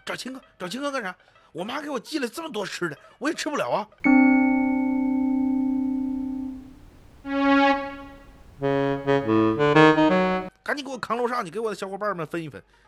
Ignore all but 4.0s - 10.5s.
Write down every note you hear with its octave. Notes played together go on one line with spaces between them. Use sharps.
C4 D4 C#7
C#4
C#3
C#3
A2
D3
D#3
D#4
F#3